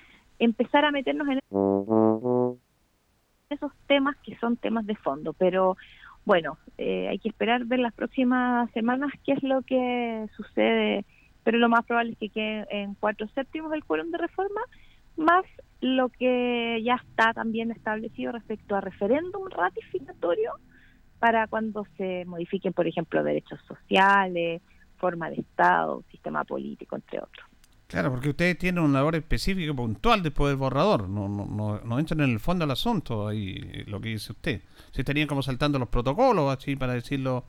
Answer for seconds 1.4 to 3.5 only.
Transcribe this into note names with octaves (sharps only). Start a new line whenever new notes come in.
G2
A2
B2